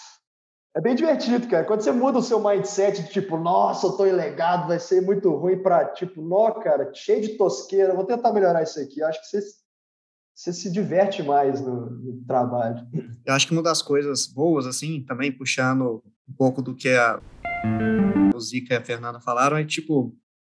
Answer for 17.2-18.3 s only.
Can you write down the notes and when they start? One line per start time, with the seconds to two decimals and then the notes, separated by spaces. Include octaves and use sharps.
17.45 F5
17.64 A2
17.80 A3
17.99 G3
18.16 D4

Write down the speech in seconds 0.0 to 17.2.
é bem divertido, cara. Quando você muda o seu mindset de tipo, nossa, eu tô ilegado, vai ser muito ruim para tipo, nó, cara, cheio de tosqueira, vou tentar melhorar isso aqui. Eu acho que você, você se diverte mais no, no, trabalho. Eu acho que uma das coisas boas, assim, também puxando um pouco do que a,